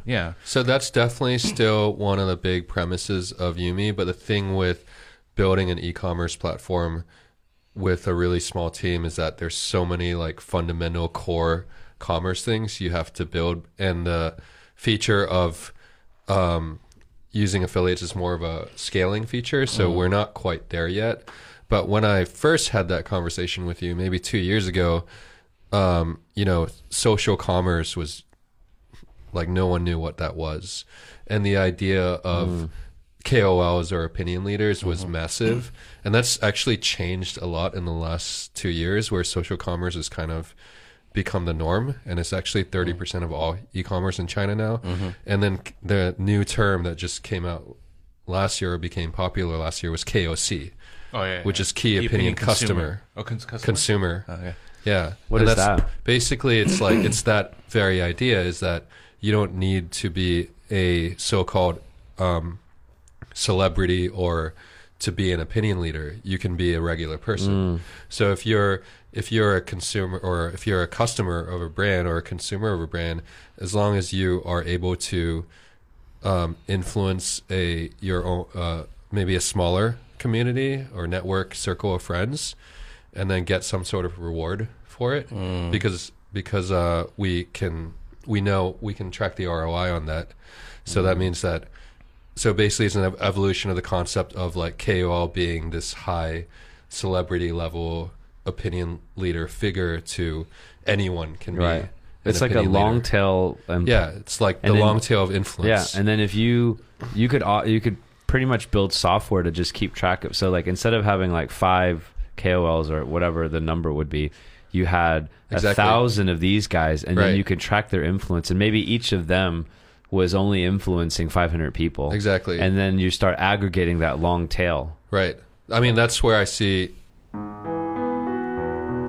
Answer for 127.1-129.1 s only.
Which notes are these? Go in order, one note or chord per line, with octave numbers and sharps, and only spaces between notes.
G#2
E3
B3
F#4
E2
B2